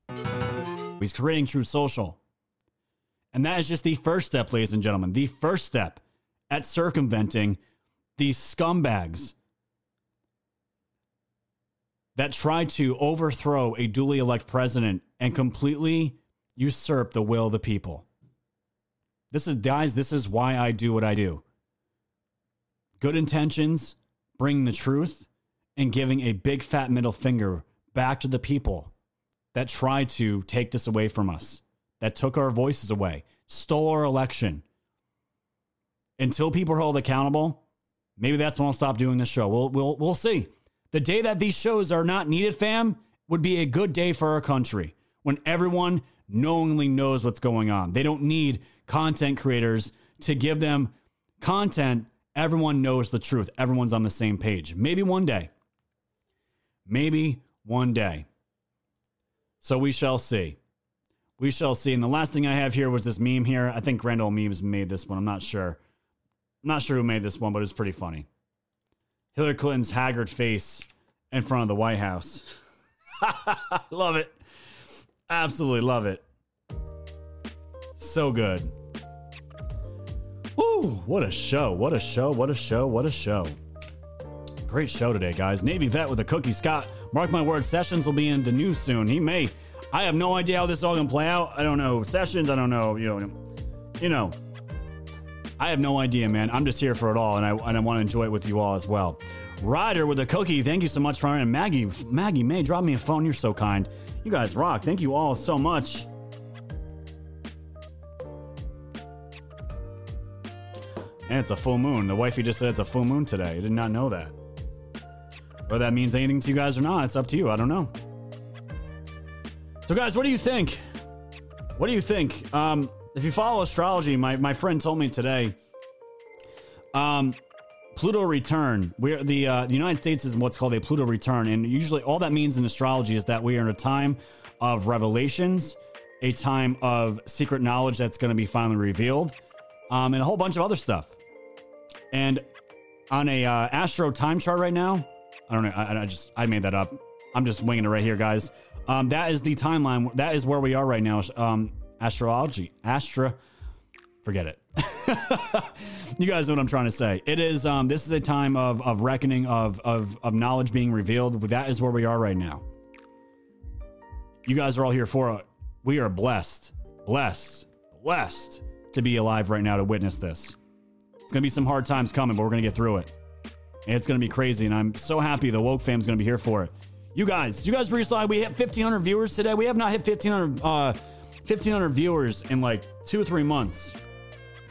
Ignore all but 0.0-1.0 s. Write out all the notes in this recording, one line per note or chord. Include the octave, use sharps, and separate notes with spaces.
B2
A4
A2 B4
B2
A2
B2
F3
F4
G#4